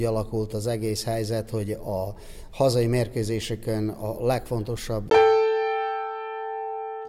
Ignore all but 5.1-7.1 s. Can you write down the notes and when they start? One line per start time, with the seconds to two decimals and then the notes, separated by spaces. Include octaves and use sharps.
5.11 A4 G5